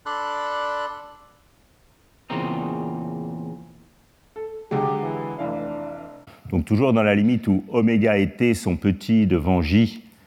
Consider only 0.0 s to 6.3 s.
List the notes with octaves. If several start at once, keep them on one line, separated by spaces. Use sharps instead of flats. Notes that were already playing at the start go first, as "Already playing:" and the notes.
D4 A4 D5 B5 C6 F#6
E2 A#2 C#3 C4 D#4
A4
D3 F#3 G#3 G4
E3
F1 E3 D4 F5